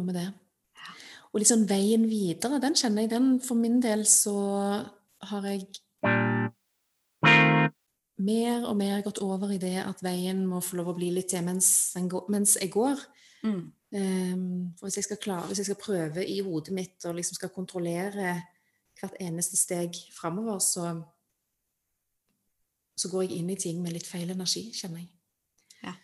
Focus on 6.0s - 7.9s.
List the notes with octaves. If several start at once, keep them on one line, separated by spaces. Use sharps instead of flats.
A#2 G3 D4
D#3 A3 C4 F4 A#4